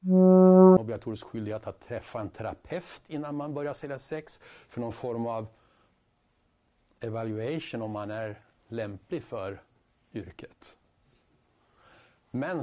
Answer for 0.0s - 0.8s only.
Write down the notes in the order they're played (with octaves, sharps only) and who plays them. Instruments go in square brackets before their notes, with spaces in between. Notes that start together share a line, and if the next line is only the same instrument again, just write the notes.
[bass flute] F#3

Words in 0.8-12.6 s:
obligatorisk skyldighet att träffa en terapeut innan man börjar sälja sex för någon form av evaluation om man är lämplig för yrket. Men,